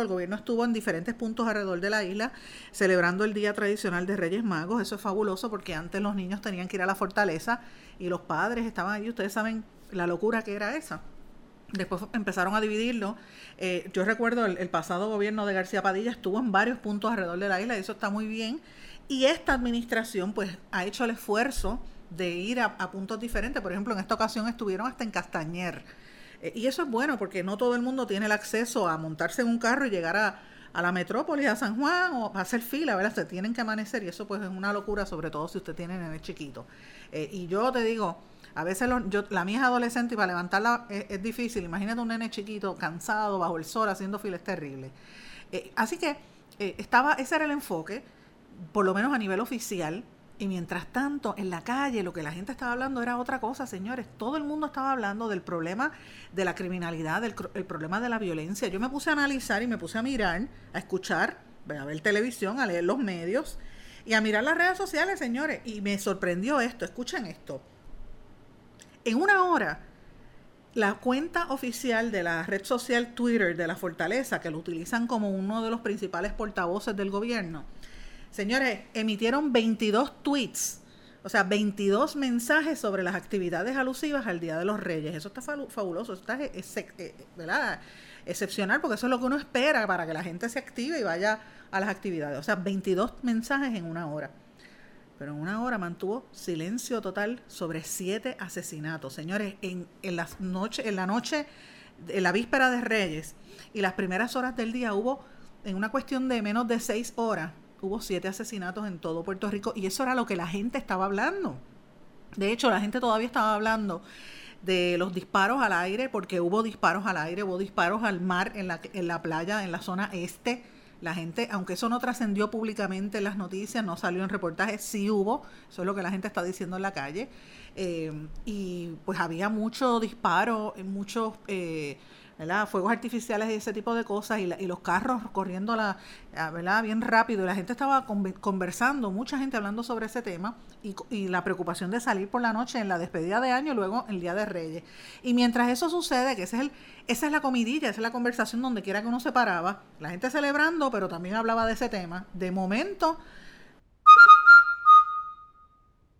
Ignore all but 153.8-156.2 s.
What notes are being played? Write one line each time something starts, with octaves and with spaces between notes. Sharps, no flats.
D#6
F6
D#6
F6
D#6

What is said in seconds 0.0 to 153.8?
El gobierno estuvo en diferentes puntos alrededor de la isla celebrando el Día Tradicional de Reyes Magos. Eso es fabuloso porque antes los niños tenían que ir a la fortaleza y los padres estaban allí. Ustedes saben la locura que era esa. Después empezaron a dividirlo. Eh, yo recuerdo el, el, pasado gobierno de García Padilla estuvo en varios puntos alrededor de la isla y eso está muy bien. Y esta administración pues ha hecho el esfuerzo de ir a, puntos diferentes. Por ejemplo, en esta ocasión estuvieron hasta en Castañer. Eh, y eso es bueno porque no todo el mundo tiene el acceso a montarse en un carro y llegar a, la metrópolis, a San Juan o a hacer fila, ¿verdad? Se tienen que amanecer y eso pues es una locura, sobre todo si usted tiene nene chiquito. Eh, y yo te digo, a veces la mía es adolescente y para levantarla es, difícil. Imagínate un nene chiquito, cansado, bajo el sol, haciendo fila, es terrible. Eh, así que estaba, ese era el enfoque, por lo menos a nivel oficial, y mientras tanto, en la calle lo que la gente estaba hablando era otra cosa, señores. Todo el mundo estaba hablando del problema de la criminalidad, del el problema de la violencia. Yo me puse a analizar y me puse a mirar, a escuchar, a ver televisión, a leer los medios y a mirar las redes sociales, señores. Y me sorprendió esto, escuchen esto. En una hora, la cuenta oficial de la red social Twitter de la Fortaleza, que lo utilizan como uno de los principales portavoces del gobierno, Señores, emitieron 22 tweets, o sea, 22 mensajes sobre las actividades alusivas al Día de los Reyes. Eso está fabuloso, está eh, ¿verdad? excepcional, porque eso es lo que uno espera para que la gente se active y vaya a las actividades. O sea, 22 mensajes en una hora. Pero en una hora mantuvo silencio total sobre siete asesinatos. Señores, en, en, las noche, en la noche, en la víspera de Reyes y las primeras horas del día hubo, en una cuestión de menos de seis horas, hubo siete asesinatos en todo Puerto Rico y eso era lo que la gente estaba hablando. De hecho, la gente todavía estaba hablando de los disparos al aire, porque hubo disparos al aire, hubo disparos al mar en la, en la playa, en la zona este. La gente, aunque eso no trascendió públicamente en las noticias, no salió en reportajes, sí hubo, eso es lo que la gente está diciendo en la calle. Eh, y pues había mucho disparo, muchos... Eh, ¿verdad? fuegos artificiales y ese tipo de cosas y, y los carros corriendo la, bien rápido y la gente estaba conversando, mucha gente hablando sobre ese tema y, la preocupación de salir por la noche en la despedida de año y luego el Día de Reyes. Y mientras eso sucede, que es el, esa es la comidilla, esa es la conversación donde quiera que uno se paraba, la gente celebrando, pero también hablaba de ese tema, de momento,